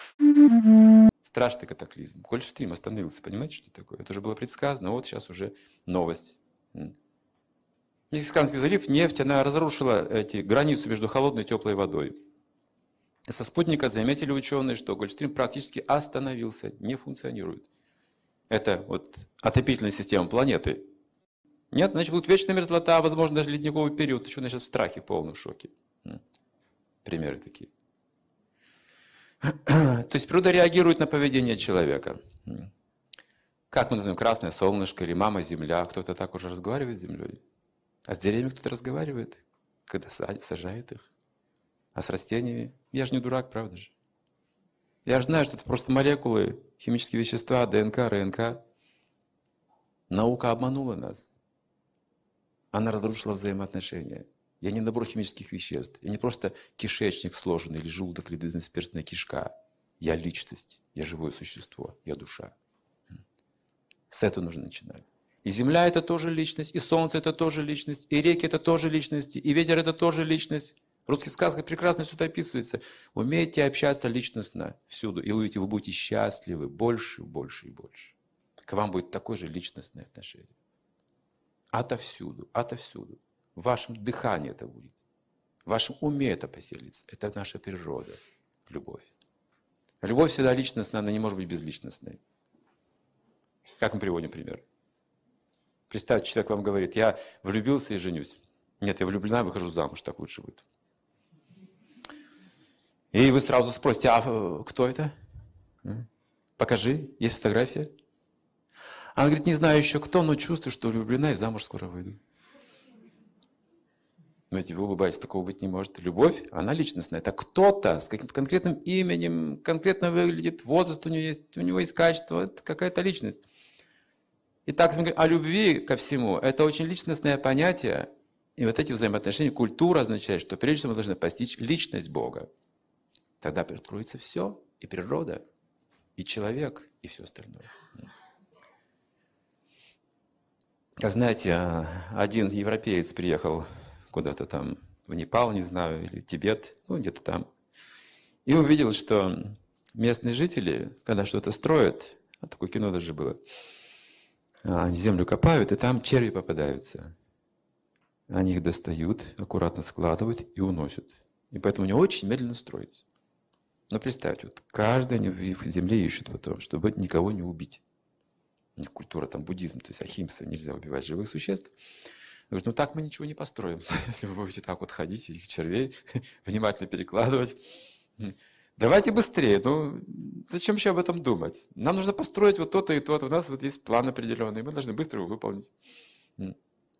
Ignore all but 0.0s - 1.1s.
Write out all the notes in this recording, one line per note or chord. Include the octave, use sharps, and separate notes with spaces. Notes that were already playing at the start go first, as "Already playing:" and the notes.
D4
D4
A#3
A3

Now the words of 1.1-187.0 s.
Страшный катаклизм. Гольфстрим остановился, понимаете, что такое? Это уже было предсказано, вот сейчас уже новость. Мексиканский залив, нефть, она разрушила эти границу между холодной и теплой водой. Со спутника заметили ученые, что Гольфстрим практически остановился, не функционирует. Это вот отопительная система планеты. Нет, значит, будет вечная мерзлота, возможно, даже ледниковый период. Ученые сейчас в страхе, в полном шоке. Примеры такие. То есть природа реагирует на поведение человека. Как мы называем, красное солнышко или мама земля. Кто-то так уже разговаривает с землей. А с деревьями кто-то разговаривает, когда сажает их. А с растениями? Я же не дурак, правда же? Я же знаю, что это просто молекулы, химические вещества, ДНК, РНК. Наука обманула нас. Она разрушила взаимоотношения. Я не набор химических веществ. Я не просто кишечник сложенный, или желудок, или двенадцатиперстная кишка. Я личность, я живое существо, я душа. С этого нужно начинать. И земля это тоже личность, и солнце это тоже личность, и реки это тоже личности, и ветер это тоже личность. В русских сказках прекрасно все это описывается. Умейте общаться личностно всюду, и увидите, вы будете счастливы больше, больше и больше. К вам будет такое же личностное отношение. Отовсюду, отовсюду. В вашем дыхании это будет. В вашем уме это поселится. Это наша природа, любовь. Любовь всегда личностная, она не может быть безличностной. Как мы приводим пример? Представьте, человек вам говорит, я влюбился и женюсь. Нет, я влюблена, выхожу замуж, так лучше будет. И вы сразу спросите, а кто это? Покажи, есть фотография? Она говорит, не знаю еще кто, но чувствую, что влюблена и замуж скоро выйду. Знаете, вы улыбаетесь, такого быть не может. Любовь, она личностная. Это кто-то с каким-то конкретным именем, конкретно выглядит, возраст у него есть, у него есть качество, это какая-то личность. Итак, о любви ко всему. Это очень личностное понятие. И вот эти взаимоотношения, культура означает, что прежде всего мы должны постичь личность Бога. Тогда откроется все, и природа, и человек, и все остальное. Как знаете, один европеец приехал куда-то там в Непал, не знаю, или Тибет, ну где-то там, и увидел, что местные жители, когда что-то строят, а такое кино даже было, землю копают, и там черви попадаются. Они их достают, аккуратно складывают и уносят. И поэтому они очень медленно строятся. Но представьте, вот каждый в земле ищет потом, чтобы никого не убить. У них культура там буддизм, то есть ахимса, нельзя убивать живых существ. Говорит, ну так мы ничего не построим, если вы будете так вот ходить, этих червей внимательно перекладывать. Давайте быстрее. Ну, зачем еще об этом думать? Нам нужно построить вот то-то и то-то. У нас вот есть план определенный, мы должны быстро его выполнить.